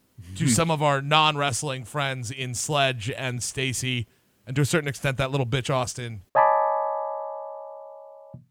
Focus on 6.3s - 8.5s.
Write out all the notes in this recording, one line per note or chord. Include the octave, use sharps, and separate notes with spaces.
C#5 D#5 G#5 A5 B5 D6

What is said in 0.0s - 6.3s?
to some of our non wrestling friends in Sledge and Stacy, and to a certain extent, that little bitch Austin.